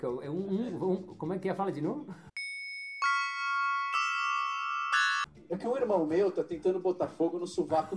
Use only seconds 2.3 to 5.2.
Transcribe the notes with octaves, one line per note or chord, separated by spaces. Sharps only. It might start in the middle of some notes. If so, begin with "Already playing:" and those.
C#7
C#6 F6 B6
D6 E6 E7
D6 E6 F#6 G#6 A6 F7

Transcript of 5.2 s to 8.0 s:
É que um irmão meu tá tentando botar fogo no sovaco